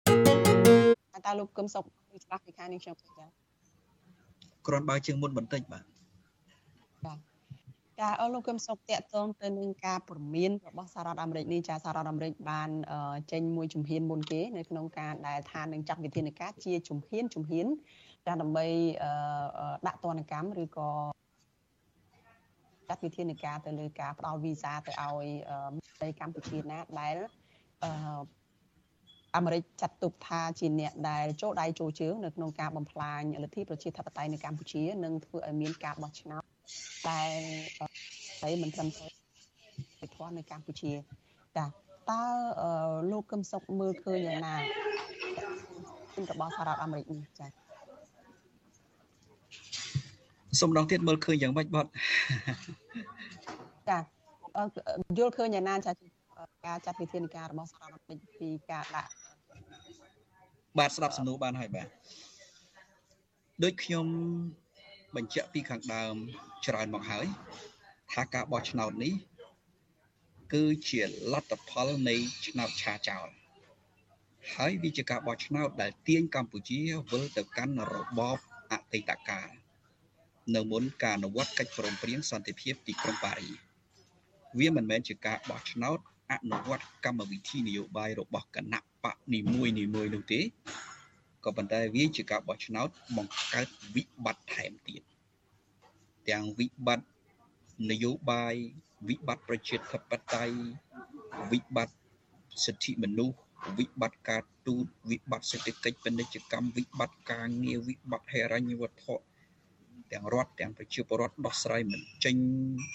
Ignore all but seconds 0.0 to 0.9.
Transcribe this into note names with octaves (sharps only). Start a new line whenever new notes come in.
A#2 G#4
F#3 C#4
A#2 G#4
A#3 F4